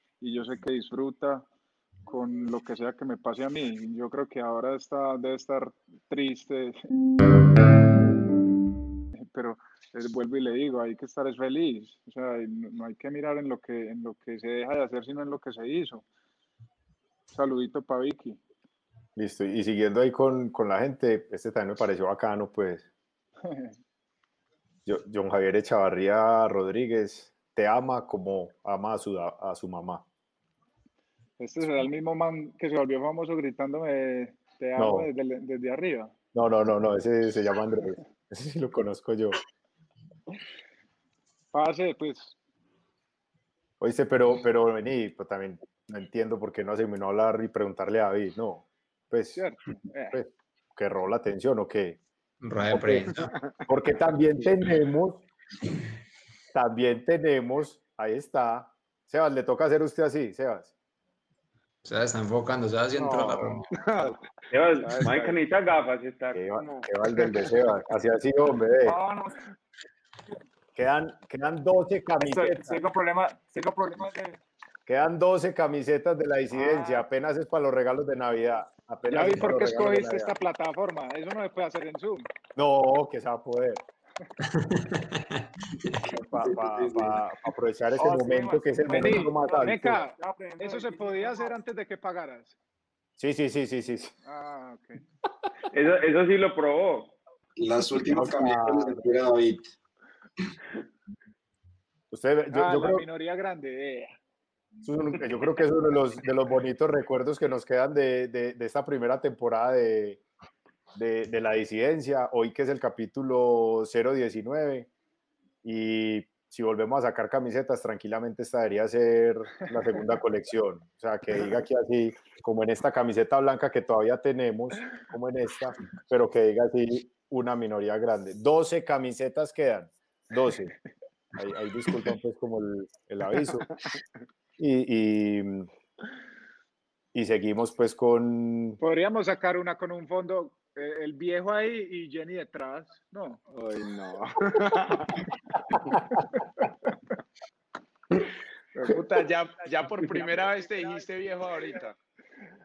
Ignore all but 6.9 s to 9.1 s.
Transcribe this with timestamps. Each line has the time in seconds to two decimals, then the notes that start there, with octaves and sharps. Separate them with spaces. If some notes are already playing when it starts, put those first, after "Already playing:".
Already playing: C4
7.19 G2 D3
7.56 A2 C4
7.93 G3
8.29 D4
8.66 C2